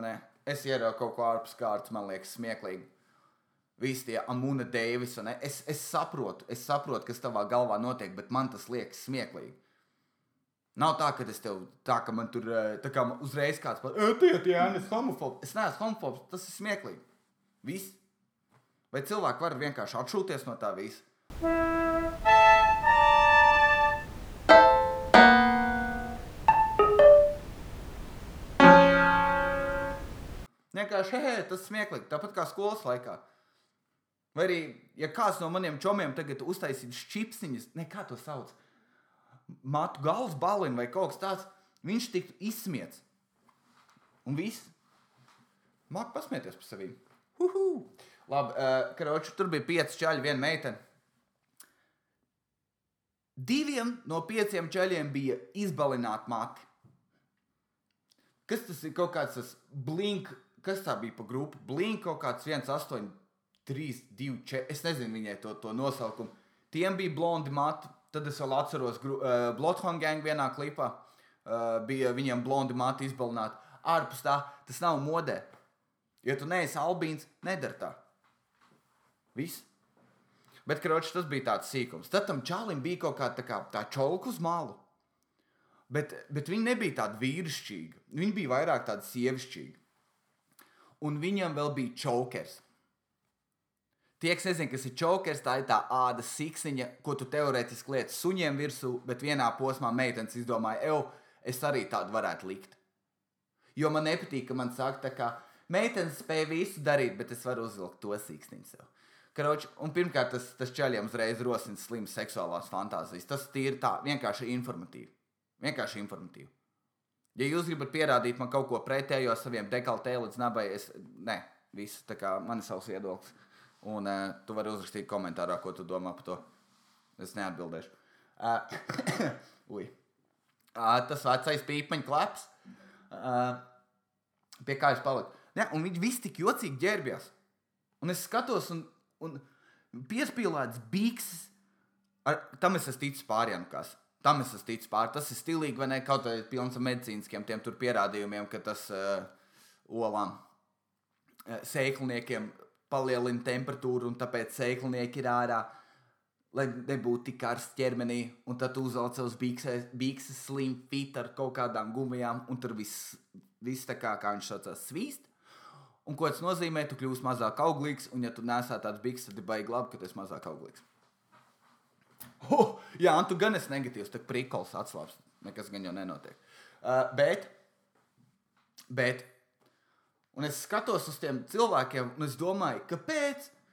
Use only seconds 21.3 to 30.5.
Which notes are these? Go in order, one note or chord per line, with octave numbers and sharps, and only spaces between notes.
E4
A4 E5 A5
D5 A5 A#5
A4 C5 E5
A#3 B3
A5
G#4
D5
F3 C#4